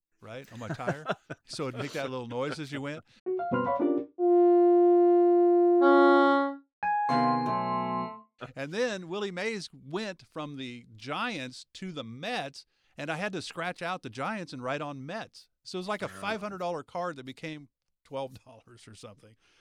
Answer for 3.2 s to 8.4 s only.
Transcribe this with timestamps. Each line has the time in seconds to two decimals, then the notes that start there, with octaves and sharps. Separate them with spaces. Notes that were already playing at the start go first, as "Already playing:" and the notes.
3.26 F#4
3.39 F5
3.51 G2 B2 C4 B4 C6 F6
3.66 C#5 D5 F5 F#5 B5
3.79 C#4 D4 F4 G4 A#4 D5
4.20 F4
5.82 C#4
6.83 G#5
7.09 C3 D#3 B3 F5 C6
7.46 B1 A3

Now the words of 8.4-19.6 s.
And then Willie Mays went from the Giants to the Mets, and I had to scratch out the Giants and write on Mets. So it was like a $500 card that became $12 or something.